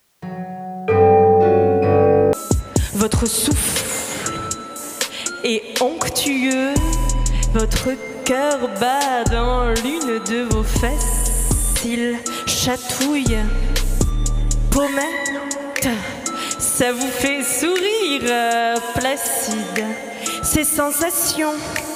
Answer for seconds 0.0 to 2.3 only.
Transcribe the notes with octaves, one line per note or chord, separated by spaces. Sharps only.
F#3
G2 G3 C4 A4
C#4 F4 F#4
G1 D#7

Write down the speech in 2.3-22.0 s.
Votre souffle est onctueux, votre cœur bat dans l'une de vos fesses. Il chatouille, pommette, ça vous fait sourire placide. Ces sensations,